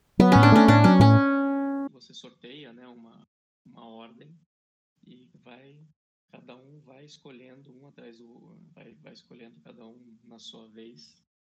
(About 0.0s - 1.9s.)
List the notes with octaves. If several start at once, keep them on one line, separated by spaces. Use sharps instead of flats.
F#3 B3
A2 C#4
D4
A3 C#4
A2 D4
F#3 C#4
A2 C#4